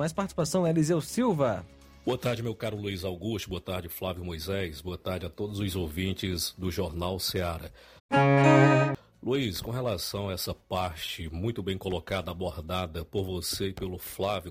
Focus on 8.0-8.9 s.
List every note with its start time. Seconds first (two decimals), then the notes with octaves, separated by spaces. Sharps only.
8.13 C#3 C#4
8.38 C#4
8.44 D#4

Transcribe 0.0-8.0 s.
Mais participação, Eliseu Silva. Boa tarde, meu caro Luiz Augusto. Boa tarde, Flávio Moisés. Boa tarde a todos os ouvintes do Jornal Seara.